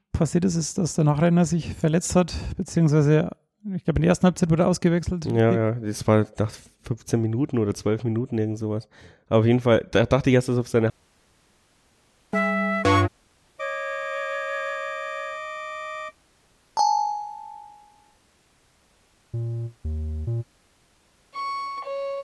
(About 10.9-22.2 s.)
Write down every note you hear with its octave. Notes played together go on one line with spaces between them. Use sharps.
G3 E5
G2 F4 C#5 C#6
C#5 D#5 D6
G#5 A5
A#2
D#2
A#2
C#6
C#5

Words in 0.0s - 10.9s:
passiert ist, ist, dass der Nachrenner sich verletzt hat, beziehungsweise ich glaube, in der ersten Halbzeit wurde er ausgewechselt. Ja, ja, das war nach 15 Minuten oder 12 Minuten irgend sowas. Aber auf jeden Fall, da dachte ich erst, dass es auf seine